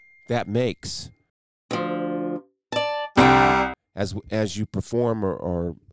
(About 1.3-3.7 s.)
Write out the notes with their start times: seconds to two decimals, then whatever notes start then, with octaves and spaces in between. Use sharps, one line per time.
1.71 D2 F3
2.72 D5 A5
3.17 C2 F2 D3 G3 G5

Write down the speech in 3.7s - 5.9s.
as as you perform or, or